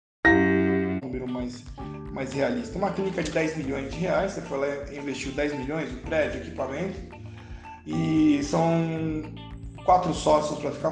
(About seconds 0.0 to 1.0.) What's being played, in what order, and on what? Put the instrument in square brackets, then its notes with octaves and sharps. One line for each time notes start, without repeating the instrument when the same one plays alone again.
[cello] F#2 [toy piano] E4 F5 [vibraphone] G4 [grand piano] A#6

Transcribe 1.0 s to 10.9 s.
número mais, mais realista, uma clínica de 10 milhões de reais, você foi lá investiu 10 milhões no prédio, equipamento, e são quatro sócios para ficar